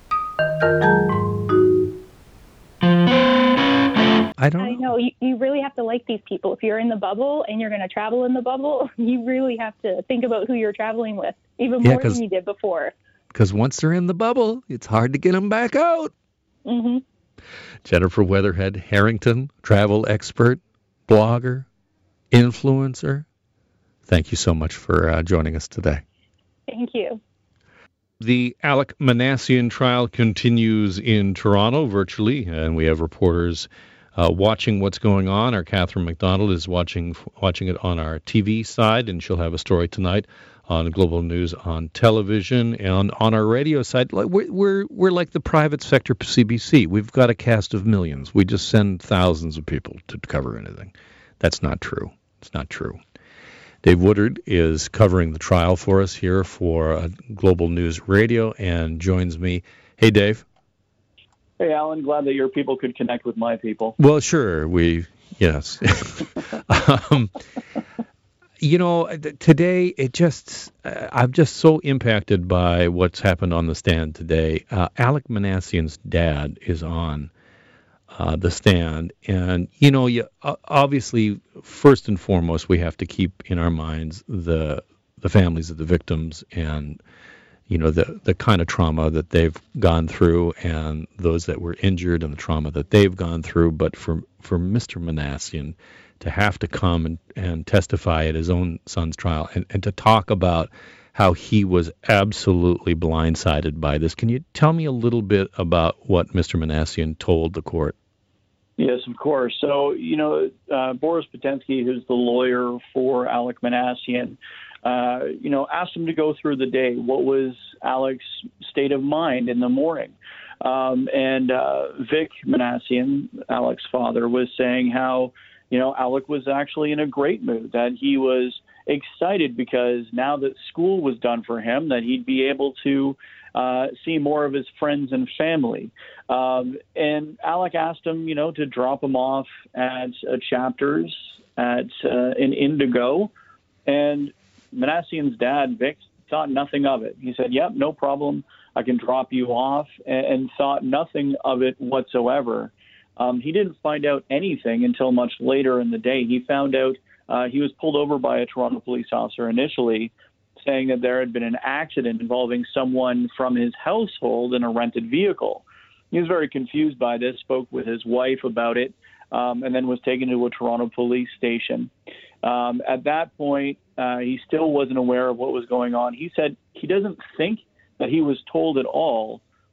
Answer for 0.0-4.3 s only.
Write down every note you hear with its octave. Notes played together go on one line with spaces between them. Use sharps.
D#6
D#3
F2 D#3 A#4 G#5 F6 G6
F#3 G#3 G#4 A5 A#5 G6
G#2 C6
D#4 F#4
F3
B3 C5
C#4 B4
A3 C#4 D4 F4 A4 E5